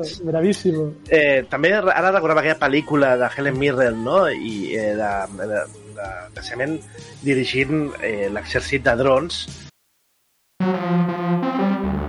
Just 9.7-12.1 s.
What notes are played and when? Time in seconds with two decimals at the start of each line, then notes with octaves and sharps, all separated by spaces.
10.60 F#3
10.74 F3
11.08 F3
11.42 C4
11.59 G3
11.84 D2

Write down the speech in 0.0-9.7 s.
Shots. Bravíssimo. Eh, també ara recordava aquella pel·lícula de Helen Mirren, no? I eh, de, de, de, de, precisament dirigint eh, l'exèrcit de drons